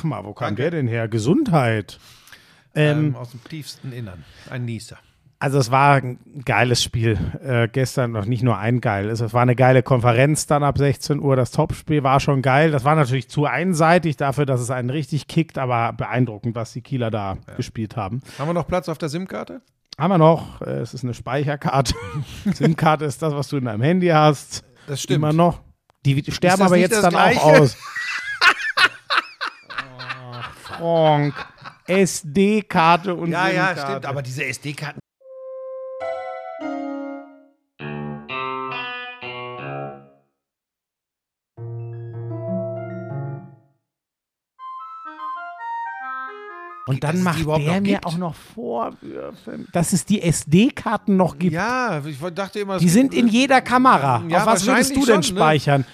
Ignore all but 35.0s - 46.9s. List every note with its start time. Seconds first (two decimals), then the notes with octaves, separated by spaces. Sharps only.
35.23 C5
36.00 E5 F#5
36.61 C#4 D#4 F5
37.80 D2
38.30 C3
38.72 B3
39.23 B2
39.59 C#2
41.57 A#2
41.79 E7
41.93 G#6
42.13 A#2
42.30 E4
42.47 F#3
42.76 F5
42.90 A#6
43.10 C#3
43.25 D4
44.59 C6
44.80 E6
45.06 D#4
45.19 C6
45.37 F5
45.59 A#5
45.86 G5
46.02 C4
46.28 G#4
46.49 F4
46.70 D#6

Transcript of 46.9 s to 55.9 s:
Und dann macht der mir auch noch Vorwürfe, dass es die SD-Karten noch gibt. Ja, ich dachte immer, die sind in jeder Kamera. Ja, auf was würdest du denn schon, ne? speichern?